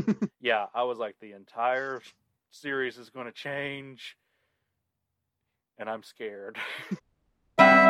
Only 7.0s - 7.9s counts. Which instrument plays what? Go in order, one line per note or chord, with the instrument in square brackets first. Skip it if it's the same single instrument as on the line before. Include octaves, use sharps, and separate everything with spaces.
[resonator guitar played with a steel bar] G3 C4 F#5 [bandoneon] E5